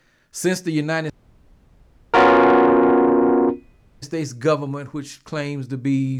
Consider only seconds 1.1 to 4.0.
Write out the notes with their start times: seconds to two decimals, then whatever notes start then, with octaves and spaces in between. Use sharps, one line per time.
2.14 B3 C#4 F4 F#4 A#4